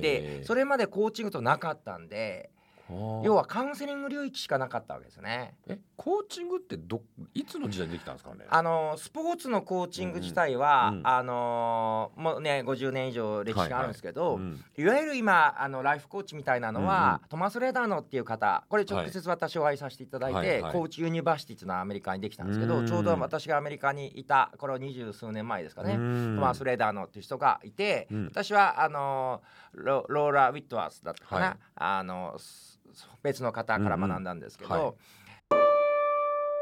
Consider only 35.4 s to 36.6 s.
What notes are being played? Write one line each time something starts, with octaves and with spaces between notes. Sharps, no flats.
D5